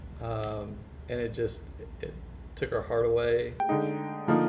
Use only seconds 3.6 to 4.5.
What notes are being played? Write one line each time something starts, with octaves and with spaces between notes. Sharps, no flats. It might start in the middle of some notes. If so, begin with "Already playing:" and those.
Already playing: G5
D3 G#3 D#4
D3 F3 A#3 D#4